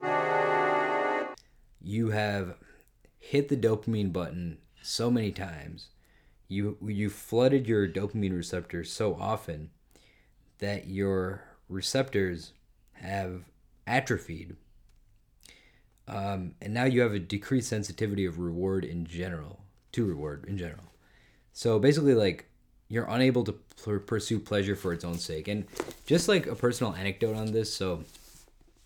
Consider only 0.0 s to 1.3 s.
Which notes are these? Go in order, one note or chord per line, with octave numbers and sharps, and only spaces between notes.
C3 D#3 D4 F#4 G#4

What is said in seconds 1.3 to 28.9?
you have hit the dopamine button so many times, you you flooded your dopamine receptors so often that your receptors have atrophied. Um, and now you have a decreased sensitivity of reward in general, to reward in general. So basically, like you're unable to pursue pleasure for its own sake. And just like a personal anecdote on this, so